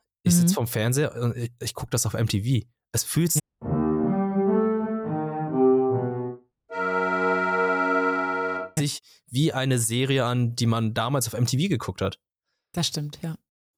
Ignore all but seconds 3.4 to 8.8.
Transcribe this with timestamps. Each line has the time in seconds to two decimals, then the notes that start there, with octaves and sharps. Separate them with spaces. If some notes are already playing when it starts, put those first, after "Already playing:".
3.62 D#2
4.05 G3
4.46 A3
5.05 D#3
5.51 C3
5.91 B2
6.71 F#2 A#4 E5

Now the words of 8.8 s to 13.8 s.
sich wie eine Serie an, die man damals auf MTV geguckt hat. Das stimmt, ja.